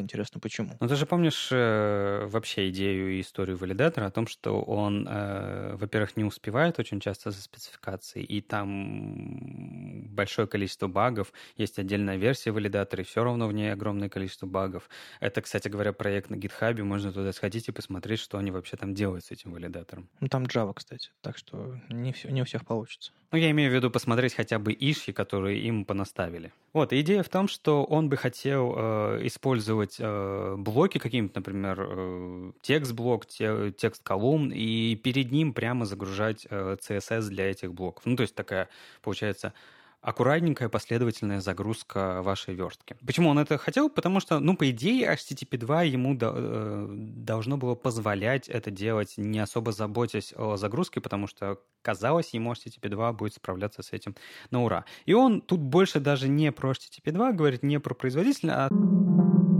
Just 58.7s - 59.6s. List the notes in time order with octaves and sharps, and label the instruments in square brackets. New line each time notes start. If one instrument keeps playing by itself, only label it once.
[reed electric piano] F#3 G#3
F3 G3
D#3 F3
F3 G3
E3 F#3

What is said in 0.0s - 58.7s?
Интересно, почему. Ну, ты же помнишь э, вообще идею и историю валидатора о том, что он, э, во-первых, не успевает очень часто за спецификацией, и там большое количество багов, есть отдельная версия валидатора, и все равно в ней огромное количество багов. Это, кстати говоря, проект на GitHub, можно туда сходить и посмотреть, что они вообще там делают с этим валидатором. Ну, там Java, кстати, так что не, все, не у всех получится. Ну, я имею в виду посмотреть хотя бы ишки, которые им понаставили. Вот, идея в том, что он бы хотел э, использовать э, блоки какие-нибудь, например, э, текст-блок, те, текст-колумн, и перед ним прямо загружать э, CSS для этих блоков. Ну, то есть такая, получается, аккуратненькая последовательная загрузка вашей верстки. Почему он это хотел? Потому что, ну, по идее, HTTP 2 ему до, э, должно было позволять это делать, не особо заботясь о загрузке, потому что казалось, ему HTTP 2 будет справляться с этим на ура. И он тут больше даже не про HTTP 2 говорит, не про производителя, а о